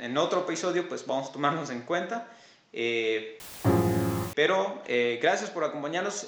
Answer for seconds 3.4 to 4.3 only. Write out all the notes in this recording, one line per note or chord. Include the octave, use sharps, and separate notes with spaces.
A1 F#2 F3 G#3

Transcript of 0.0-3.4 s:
en otro episodio pues vamos a tomarnos en cuenta. Eh,